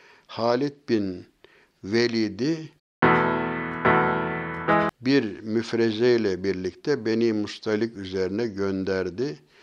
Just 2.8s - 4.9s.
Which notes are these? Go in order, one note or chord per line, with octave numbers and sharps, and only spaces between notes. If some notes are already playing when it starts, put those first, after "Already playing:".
E2 B2 A3
E2 B2 A3
E3 G#3